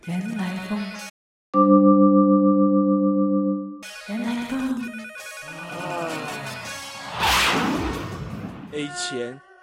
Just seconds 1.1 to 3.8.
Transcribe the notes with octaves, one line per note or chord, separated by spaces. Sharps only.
G3 D4 C5 D6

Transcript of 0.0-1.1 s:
原来风，